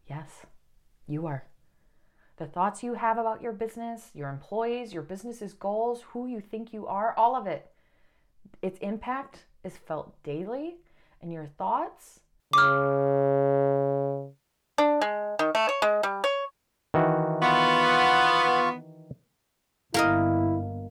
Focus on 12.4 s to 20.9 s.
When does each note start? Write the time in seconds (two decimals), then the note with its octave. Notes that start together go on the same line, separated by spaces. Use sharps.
12.53 C#3 D6 F6
14.78 D4
15.01 G#3
15.39 D#3
15.55 A3
15.69 C#5
15.82 G#3
16.03 G3
16.24 C#5
16.94 D#3 E3 F#4
17.42 B3 F4 C#6
19.94 G1 A#3 E4 A#4 D#5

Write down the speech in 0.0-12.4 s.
Yes, you are. The thoughts you have about your business, your employees, your business's goals, who you think you are, all of it. Its impact is felt daily, and your thoughts